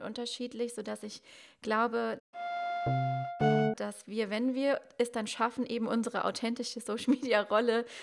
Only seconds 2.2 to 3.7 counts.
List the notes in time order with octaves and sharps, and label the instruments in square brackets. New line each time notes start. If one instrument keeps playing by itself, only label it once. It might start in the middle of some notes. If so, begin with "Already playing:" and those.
[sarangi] F5
[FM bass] C3
[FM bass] D3 [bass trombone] A3 [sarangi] F#5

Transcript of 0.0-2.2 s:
unterschiedlich, sodass ich glaube,